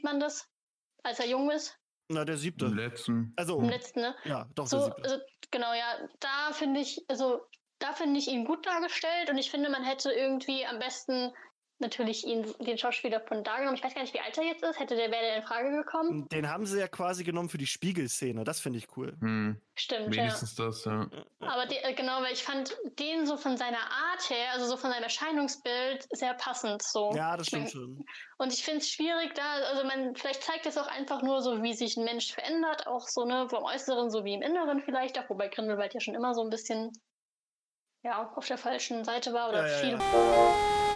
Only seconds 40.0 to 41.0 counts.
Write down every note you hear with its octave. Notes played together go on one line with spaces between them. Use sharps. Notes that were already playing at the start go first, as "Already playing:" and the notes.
Already playing: G4
A#2
F4 G#4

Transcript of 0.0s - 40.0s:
man das? Als er jung ist? Na, der Im siebte. letzten. Also, Im letzten, ne? ja, doch, der So, siebte. also, genau, ja, da finde ich, also da finde ich ihn gut dargestellt und ich finde, man hätte irgendwie am besten natürlich ihn, den Schauspieler von da genommen. Ich weiß gar nicht, wie alt er jetzt ist. Hätte der, wäre der in Frage gekommen? Den haben sie ja quasi genommen für die Spiegelszene. Das finde ich cool. Hm, Stimmt, ja. wenigstens das, ja. Aber die, äh, genau, weil ich fand den so von seiner Art her, also so von seinem Erscheinungsbild, sehr passend so. Ja, das Ich mein, stimmt schon. Und ich finde es schwierig, da, also man, vielleicht zeigt es auch einfach nur so, wie sich ein Mensch verändert, auch so, ne, vom Äußeren so wie im Inneren vielleicht, auch wobei Grindelwald ja schon immer so ein bisschen, ja, auf der falschen Seite war oder Ja, viel ja.